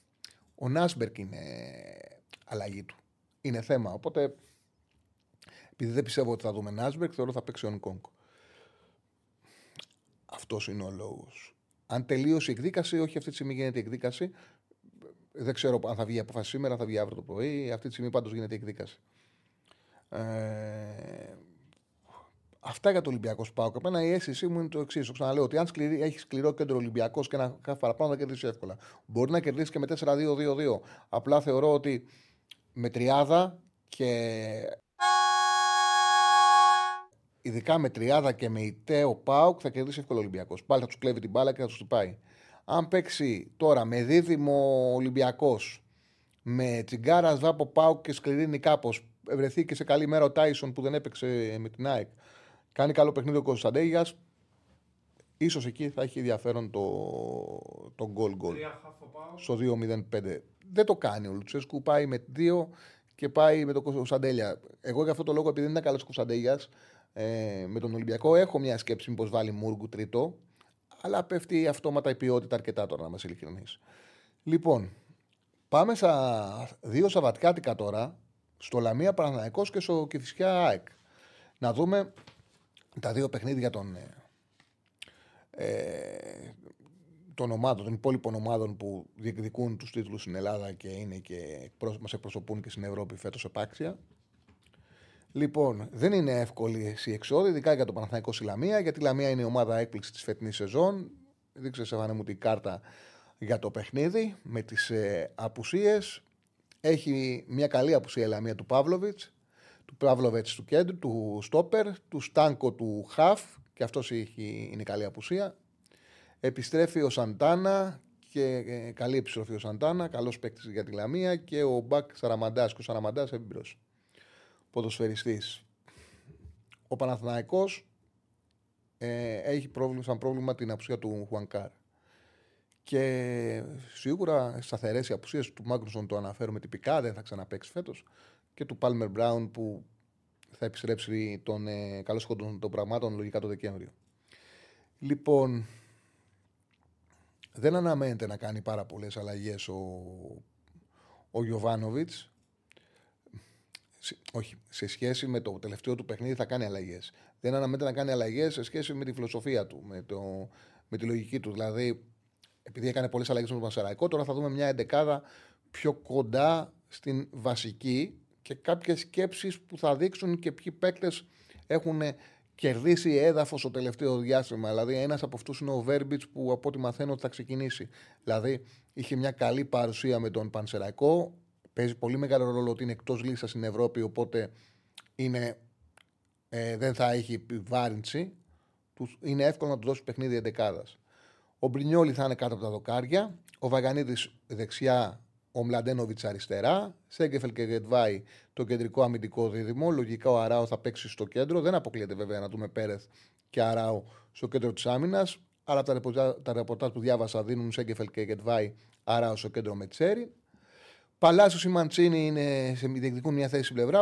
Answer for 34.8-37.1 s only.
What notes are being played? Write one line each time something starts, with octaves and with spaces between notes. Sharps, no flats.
F#4 G#5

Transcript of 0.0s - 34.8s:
ο Νάσμπερκ είναι αλλαγή του. Είναι θέμα. Οπότε, επειδή δεν πιστεύω ότι θα δούμε Νάσμπερκ, θεωρώ θα παίξει ο Ενκόνκ. Αυτός είναι ο λόγος. Αν τελείωσε η εκδίκαση, όχι αυτή τη στιγμή γίνεται η εκδίκαση. Δεν ξέρω αν θα βγει η απόφαση σήμερα, θα βγει αύριο το πρωί. Αυτή τη στιγμή πάντως γίνεται η εκδίκαση. Ε, αυτά για το Ολυμπιακό Σπάουκ. Εμένα η αίσθησή μου είναι το εξής. Το ξαναλέω ότι αν σκληρή, έχεις σκληρό κέντρο Ολυμπιακός και ένα παραπάνω θα κερδίσεις εύκολα. Μπορεί να κερδίσεις και με 4-2-2-2. Απλά θεωρώ ότι με τριάδα και